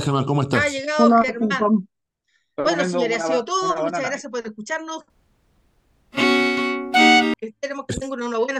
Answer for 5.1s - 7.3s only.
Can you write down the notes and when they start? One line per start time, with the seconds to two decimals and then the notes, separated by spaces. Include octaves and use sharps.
6.15 B3 C#4 F#4
6.94 A#3 D#4 G4 F#5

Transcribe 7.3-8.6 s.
Esperemos que tengan una buena